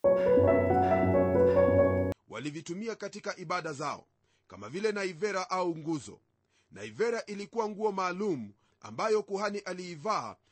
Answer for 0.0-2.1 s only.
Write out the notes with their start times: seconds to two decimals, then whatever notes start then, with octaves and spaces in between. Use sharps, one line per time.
0.04 F#3 C#5
0.26 B4
0.37 F#2
0.43 C#5
0.48 E5
0.70 F#3 F#5
0.91 E5
1.03 F#2
1.14 C#5
1.34 F#3 B4
1.56 C#5
1.68 F#2
1.78 C#5